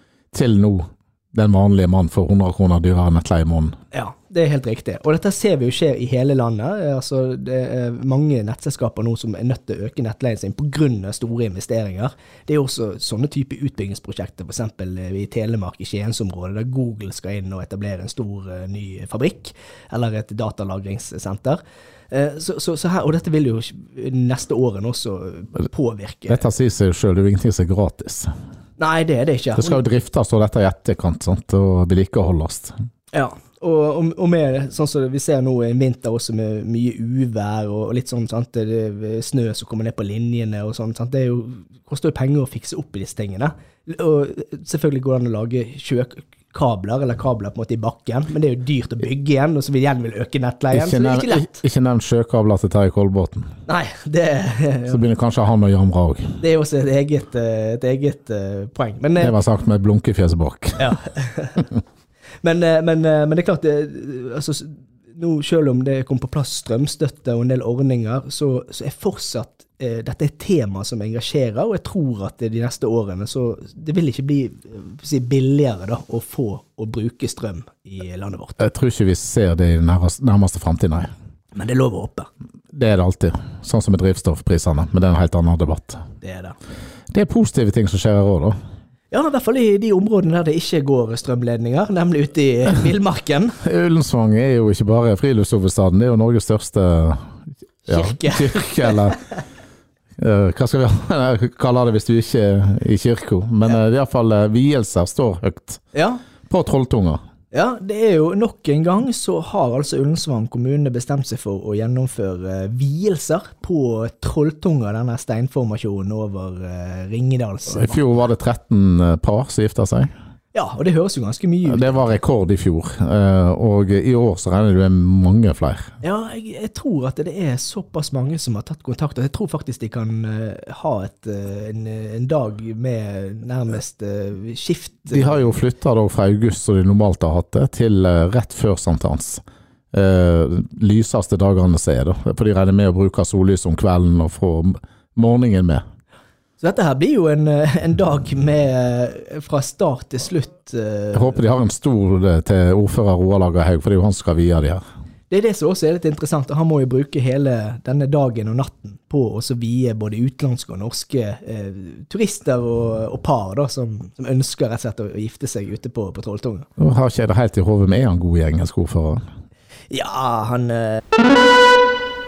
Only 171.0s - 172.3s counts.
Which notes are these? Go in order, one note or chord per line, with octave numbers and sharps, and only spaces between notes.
A4
A#3
B3
C#4
B4